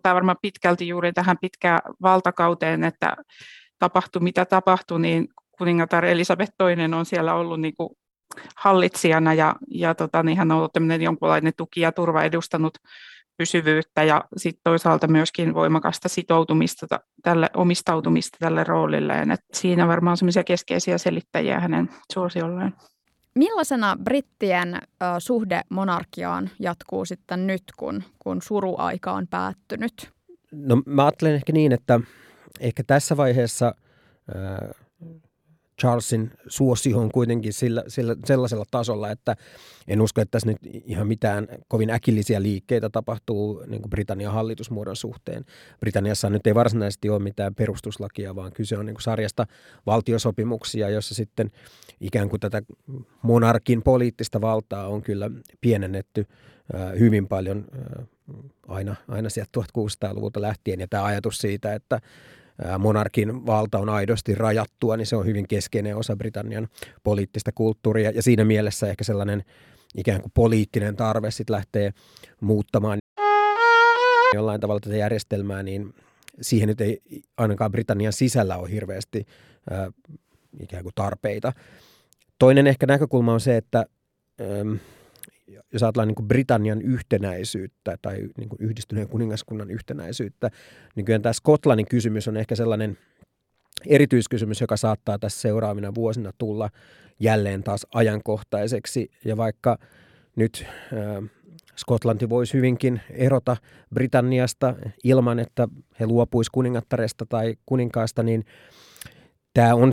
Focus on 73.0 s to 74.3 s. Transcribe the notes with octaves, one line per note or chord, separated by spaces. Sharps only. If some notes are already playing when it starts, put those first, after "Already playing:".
G#4
A#4
B4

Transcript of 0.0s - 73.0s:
tai varmaan pitkälti juuri tähän pitkään valtakauteen, että tapahtui mitä tapahtui, niin kuningatar Elisabeth II on siellä ollut niin kuin hallitsijana ja, ja tota, niin hän on ollut jonkunlainen tuki ja turva edustanut pysyvyyttä ja sitten toisaalta myöskin voimakasta sitoutumista tälle, omistautumista tälle roolilleen. Et siinä varmaan semmoisia keskeisiä selittäjiä hänen suosiolleen. Millaisena brittien ö, suhde monarkiaan jatkuu sitten nyt, kun, kun suruaika on päättynyt? No mä ajattelen ehkä niin, että ehkä tässä vaiheessa Charlesin suosio on kuitenkin sillä, sillä, sellaisella tasolla, että en usko, että tässä nyt ihan mitään kovin äkillisiä liikkeitä tapahtuu niin kuin Britannian hallitusmuodon suhteen. Britanniassa nyt ei varsinaisesti ole mitään perustuslakia, vaan kyse on niin kuin sarjasta valtiosopimuksia, jossa sitten ikään kuin tätä monarkin poliittista valtaa on kyllä pienennetty hyvin paljon aina, aina sieltä 1600-luvulta lähtien. Ja tämä ajatus siitä, että monarkin valta on aidosti rajattua, niin se on hyvin keskeinen osa Britannian poliittista kulttuuria. Ja siinä mielessä ehkä sellainen ikään kuin poliittinen tarve sitten lähtee muuttamaan